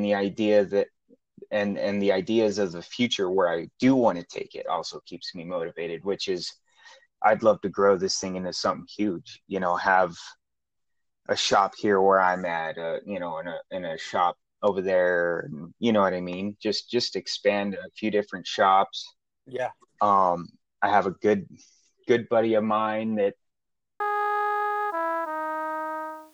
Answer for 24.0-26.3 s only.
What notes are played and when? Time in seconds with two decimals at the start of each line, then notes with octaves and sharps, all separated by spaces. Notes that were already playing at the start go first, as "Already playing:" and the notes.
Already playing: G#4
24.92 E4
25.26 D#4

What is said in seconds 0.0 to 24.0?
the idea that, and, and the ideas of the future where I do want to take it also keeps me motivated, which is I'd love to grow this thing into something huge, you know, have a shop here where I'm at, uh, you know, in a, in a shop over there you know what i mean? Just just expand a few different shops. Yeah. Um i have a good good buddy of mine that